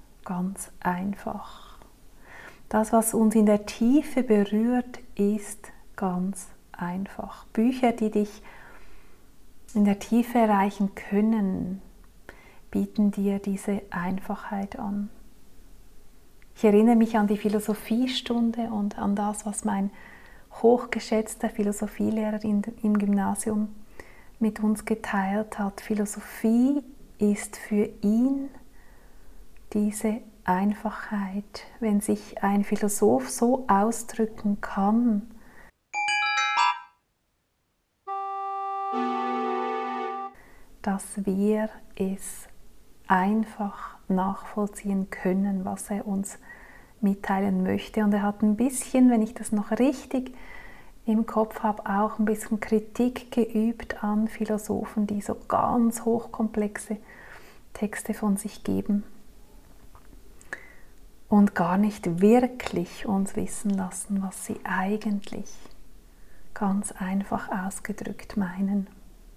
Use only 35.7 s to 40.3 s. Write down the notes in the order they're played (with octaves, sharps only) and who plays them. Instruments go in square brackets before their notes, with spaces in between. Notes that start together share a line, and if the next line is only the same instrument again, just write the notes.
[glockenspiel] G#5 D7
G#6 D7 D#7 F#7
E6 G#6
E6 G6 A#6 C7 D#7
A#5 B5 D6 G6 E7 F7
[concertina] G4
[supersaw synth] B3 F#4 A4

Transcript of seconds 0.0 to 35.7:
ganz einfach. Das, was uns in der Tiefe berührt, ist ganz einfach. Bücher, die dich in der Tiefe erreichen können, bieten dir diese Einfachheit an. Ich erinnere mich an die Philosophiestunde und an das, was mein hochgeschätzter Philosophielehrer im Gymnasium mit uns geteilt hat. Philosophie ist für ihn diese Einfachheit, wenn sich ein Philosoph so ausdrücken kann,